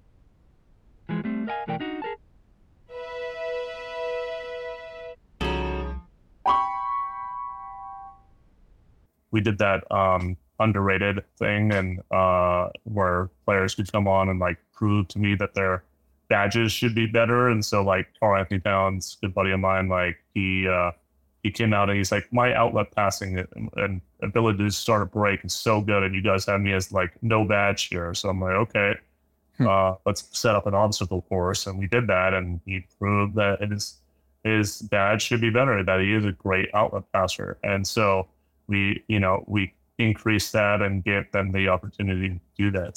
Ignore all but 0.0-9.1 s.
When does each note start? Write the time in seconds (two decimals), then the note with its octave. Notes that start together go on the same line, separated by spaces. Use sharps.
1.09 E3 F3 G#3
1.24 G3 A3 C4
1.47 A#4 D#5 F5 G5 G#5
1.67 B1 E3 A3 A#4 D5 G5
1.80 D4 D#4 F#4
2.02 G#4 A#4 A5
2.92 B4 E5
5.41 C2 C#3 F3 C#4 D#4 F#4 A4
6.46 G5 B5 C#6